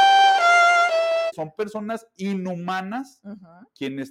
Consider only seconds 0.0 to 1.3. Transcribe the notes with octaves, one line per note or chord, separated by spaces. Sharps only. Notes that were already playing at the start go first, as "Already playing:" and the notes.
Already playing: G5
F5
E5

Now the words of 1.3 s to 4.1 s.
son personas inhumanas quienes